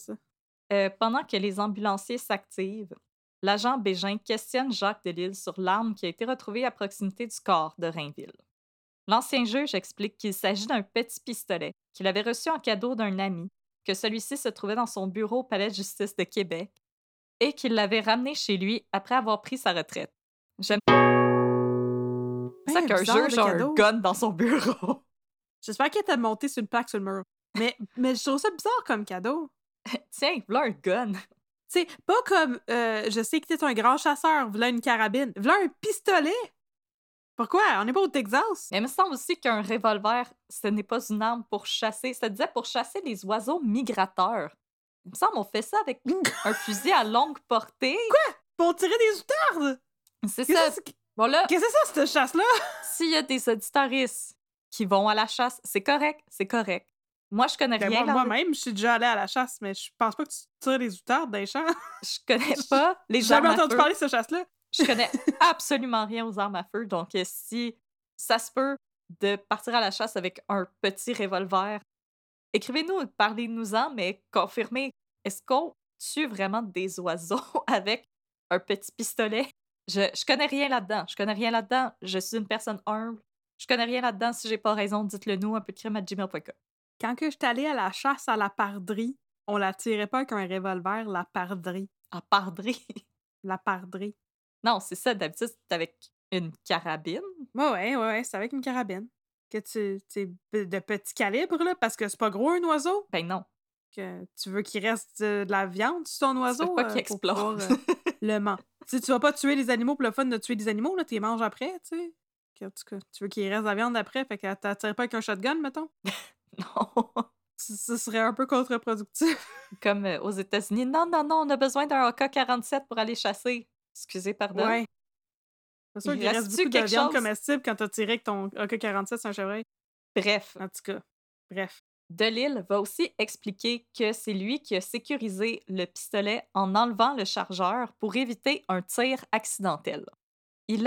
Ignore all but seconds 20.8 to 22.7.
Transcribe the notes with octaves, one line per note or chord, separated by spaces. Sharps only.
B2 G#4 C#5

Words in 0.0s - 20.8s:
ça. Euh, pendant que les ambulanciers s'activent, l'agent Bégin questionne Jacques Delisle sur l'arme qui a été retrouvée à proximité du corps de Rainville. L'ancien juge explique qu'il s'agit d'un petit pistolet qu'il avait reçu en cadeau d'un ami, que celui-ci se trouvait dans son bureau au Palais de justice de Québec et qu'il l'avait ramené chez lui après avoir pris sa retraite. J'aime